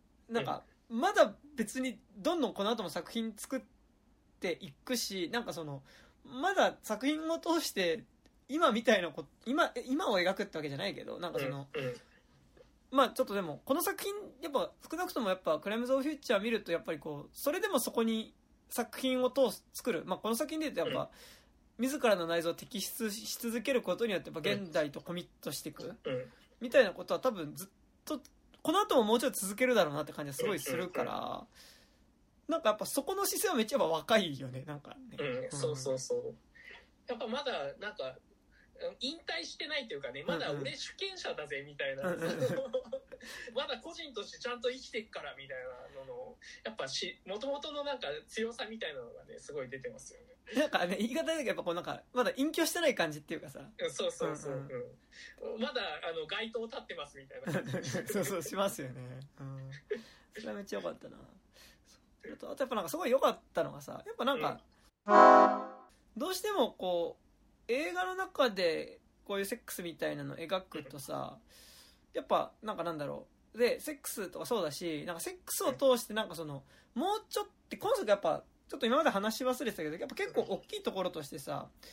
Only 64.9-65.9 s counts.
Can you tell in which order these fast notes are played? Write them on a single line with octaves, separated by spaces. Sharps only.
G#3 F#4 E4 C4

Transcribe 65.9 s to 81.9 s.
どうしてもこう、映画の中でこういうセックスみたいなのを描くとさ、やっぱなんかなんだろう。で、セックスとかそうだし、なんかセックスを通してなんかその、もうちょっと、今作やっぱ、ちょっと今まで話し忘れてたけど、やっぱ結構大きいところとしてさ、